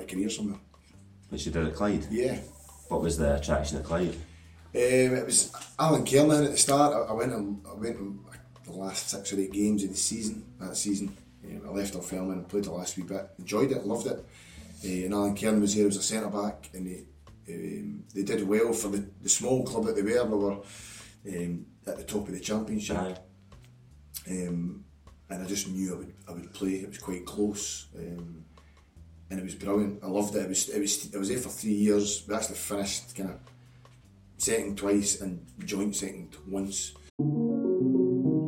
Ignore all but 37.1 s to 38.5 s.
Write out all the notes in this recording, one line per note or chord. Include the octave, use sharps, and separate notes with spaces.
D3
A#3
C#4
F#3
C3
F#3
C3
D#3